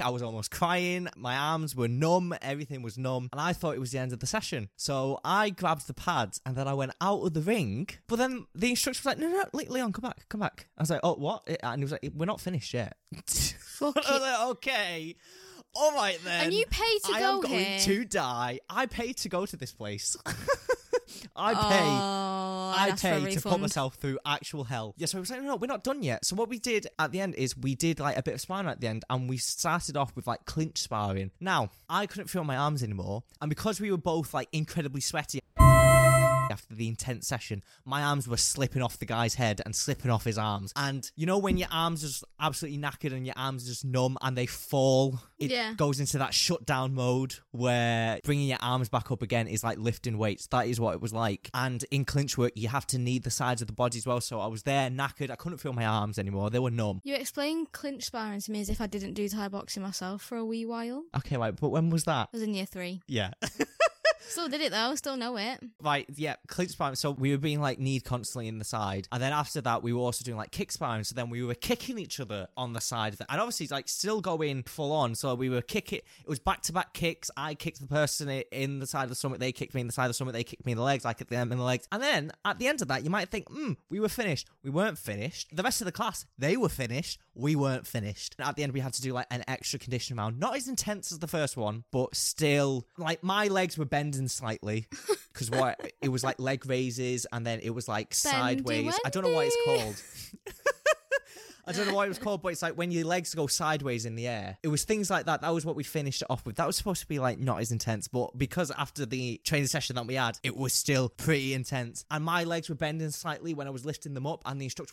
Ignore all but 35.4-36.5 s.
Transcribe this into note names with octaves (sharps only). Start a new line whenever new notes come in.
C3 C#4 E5 C6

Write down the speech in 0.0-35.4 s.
I was almost crying. My arms were numb. Everything was numb. And I thought it was the end of the session. So I grabbed the pads and then I went out of the ring. But then the instructor was like, no, no, no, Leon, come back, come back. I was like, oh, what? And he was like, we're not finished yet. Fuck I was like, okay. All right then. And you paid to I go am going here. to die. I paid to go to this place. I Oh, pay. I'd I ask for a paid to put myself through actual hell. Yeah, so I was like, no, no, we're not done yet. So what we did at the end is we did like a bit of sparring at the end, and we started off with like clinch sparring. Now I couldn't feel my arms anymore, and because we were both like incredibly sweaty